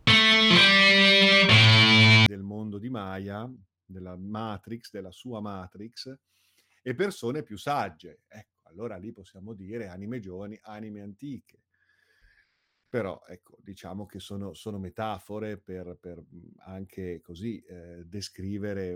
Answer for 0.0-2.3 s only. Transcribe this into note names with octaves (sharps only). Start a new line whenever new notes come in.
A3
F3
G3
A2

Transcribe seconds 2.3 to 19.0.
del mondo di Maya, della Matrix, della sua Matrix, e persone più sagge. Ecco, allora lì possiamo dire anime giovani, anime antiche però ecco, diciamo che sono, sono metafore per, per, mhmm, anche così eh, descrivere